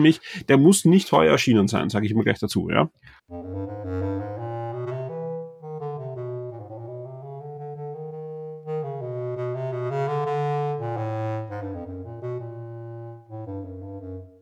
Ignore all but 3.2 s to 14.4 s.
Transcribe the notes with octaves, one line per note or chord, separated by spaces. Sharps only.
F2
F#2
G2
G#2
F#2
G2
G#2
A#2
B2
B2
C3
E3
D#3
D3
C3
B2
A#2
G#2
A2
A#2
B2
C3
C#3
D3
D3
D3
D#3
D#3
D#3
C#3
B2
B2
C3
B2
C#3
D3
D3
A#2
A2
G#2
G2
F2
F#2
A#2
B2
A#2
A2
G2
F#2
G2
F#2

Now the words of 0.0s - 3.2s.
mich. Der muss nicht heuer erschienen sein, sage ich immer gleich dazu, ja.